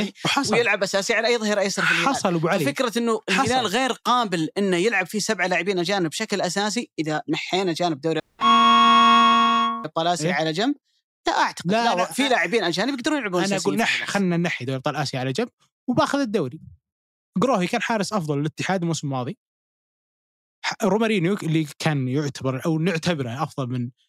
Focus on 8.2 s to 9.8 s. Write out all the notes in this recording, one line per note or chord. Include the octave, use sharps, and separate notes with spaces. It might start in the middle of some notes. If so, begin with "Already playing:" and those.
A#3 C#6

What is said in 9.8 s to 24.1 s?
أبطال آسيا إيه؟ على جنب لا أعتقد. لا، لا, أنا- في لاعبين أجانب يقدرون يلعبون أنا أقول نح. خلنا نحي دوري أبطال آسيا على جنب وباخذ الدوري. قروهي كان حارس أفضل للاتحاد الموسم الماضي. رومارينيو اللي كان يعتبر أو نعتبره أفضل من